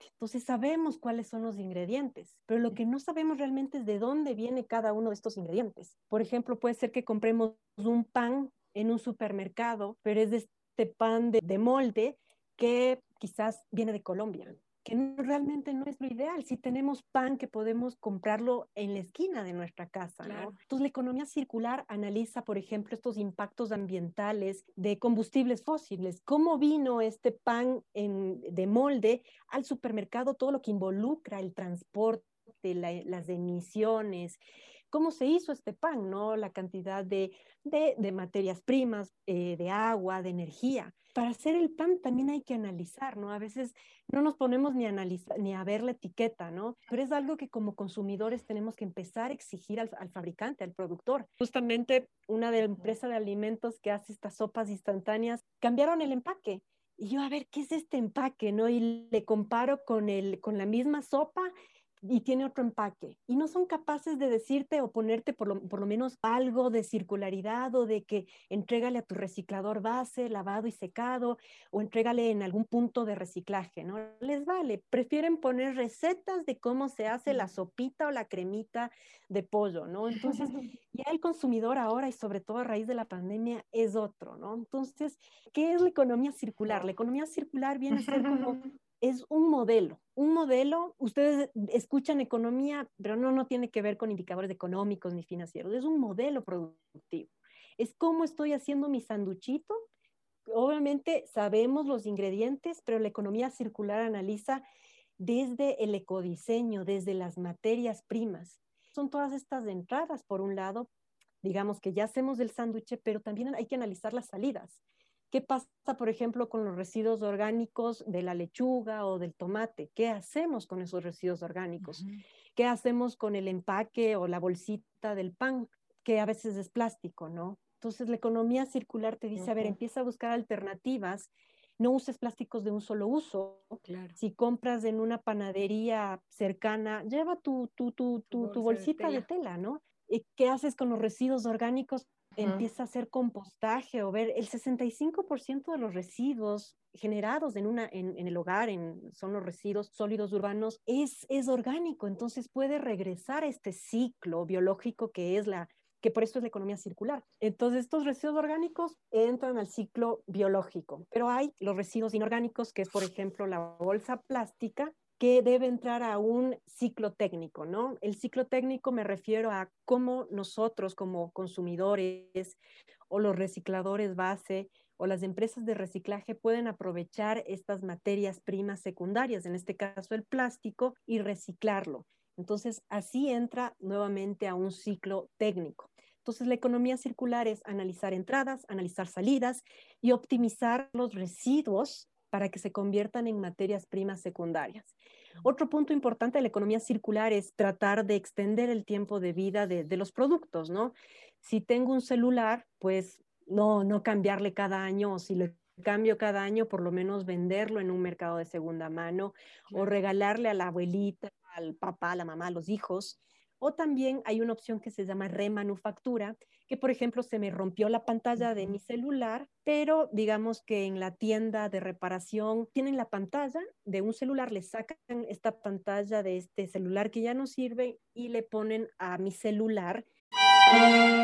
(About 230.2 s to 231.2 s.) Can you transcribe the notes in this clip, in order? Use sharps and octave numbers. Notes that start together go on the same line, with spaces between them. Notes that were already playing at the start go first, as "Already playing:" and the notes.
G5 B5
A#3 F5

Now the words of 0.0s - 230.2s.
Entonces sabemos cuáles son los ingredientes, pero lo que no sabemos realmente es de dónde viene cada uno de estos ingredientes. Por ejemplo, puede ser que compremos un pan en un supermercado, pero es de este pan de molde que quizás viene de Colombia, que realmente no es lo ideal. Si tenemos pan que podemos comprarlo en la esquina de nuestra casa, ¿no? Entonces la economía circular analiza, por ejemplo, estos impactos ambientales de combustibles fósiles. ¿Cómo vino este pan de molde al supermercado? Todo lo que involucra el transporte las emisiones, cómo se hizo este pan, ¿no? La cantidad de, de, materias primas, eh, de agua, de energía. Para hacer el pan también hay que analizar, ¿no? A veces no nos ponemos ni a, analizar, ni a ver la etiqueta, ¿no? Pero es algo que como consumidores tenemos que empezar a exigir al, al fabricante, al productor. Justamente una de empresa de alimentos que hace estas sopas instantáneas cambiaron el empaque. Y yo, a ver, ¿qué es este empaque? ¿No? Y le comparo con, el, con la misma sopa y tiene otro empaque. Y no son capaces de decirte o ponerte por lo, por lo, menos algo de circularidad o de que entrégale a tu reciclador base, lavado y secado, o entrégale en algún punto de reciclaje, ¿no? Les vale, prefieren poner recetas de cómo se hace la sopita o la cremita de pollo, ¿no? Entonces, ya el consumidor ahora y sobre todo a raíz de la pandemia es otro, ¿no? Entonces, ¿qué es la economía circular? La economía circular viene a ser como es un modelo, un modelo, ustedes escuchan economía, pero no, no tiene que ver con indicadores económicos ni financieros, es un modelo productivo. Es cómo estoy haciendo mi sanduchito. Obviamente sabemos los ingredientes, pero la economía circular analiza desde el ecodiseño, desde las materias primas. Son todas estas entradas, por un lado, digamos que ya hacemos el sándwich, pero también hay que analizar las salidas. ¿Qué pasa, por ejemplo, con los residuos orgánicos de la lechuga o del tomate? ¿Qué hacemos con esos residuos orgánicos? ¿Qué hacemos con el empaque o la bolsita del pan, que a veces es plástico, ¿no? Entonces, la economía circular te dice, a ver, empieza a buscar alternativas no uses plásticos de un solo uso. Claro. Si compras en una panadería cercana, lleva tu, tu, tu, tu, bolsita de tela, ¿no? ¿Qué haces con los residuos orgánicos? Empieza a hacer compostaje o ver el 65% de los residuos generados en, una, en, el hogar, son los residuos sólidos urbanos, es, es orgánico, entonces puede regresar a este ciclo biológico que es la, que por esto es la economía circular. Entonces, estos residuos orgánicos entran al ciclo biológico, pero hay los residuos inorgánicos, que es, por ejemplo, la bolsa plástica, que debe entrar a un ciclo técnico, ¿no? El ciclo técnico me refiero a cómo nosotros como consumidores o los recicladores base o las empresas de reciclaje pueden aprovechar estas materias primas secundarias, en este caso el plástico, y reciclarlo. Entonces, así entra nuevamente a un ciclo técnico. Entonces, la economía circular es analizar entradas, analizar salidas y optimizar los residuos para que se conviertan en materias primas secundarias. Otro punto importante de la economía circular es tratar de extender el tiempo de vida de, los productos, ¿no? Si tengo un celular, pues no, no cambiarle cada año, o si lo cambio cada año, por lo menos venderlo en un mercado de segunda mano o regalarle a la abuelita, al papá, a la mamá, a los hijos. O también hay una opción que se llama remanufactura, que por ejemplo se me rompió la pantalla de mi celular, pero digamos que en la tienda de reparación tienen la pantalla de un celular, le sacan esta pantalla de este celular que ya no sirve y le ponen a mi celular